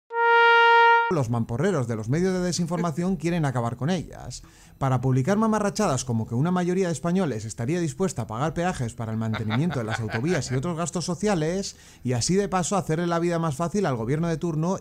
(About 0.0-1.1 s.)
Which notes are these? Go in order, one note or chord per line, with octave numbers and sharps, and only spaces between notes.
A#4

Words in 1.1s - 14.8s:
los mamporreros de los medios de desinformación quieren acabar con ellas. Para publicar mamarrachadas como que una mayoría de españoles estaría dispuesta a pagar peajes para el mantenimiento de las autovías y otros gastos sociales y así de paso hacerle la vida más fácil al gobierno de turno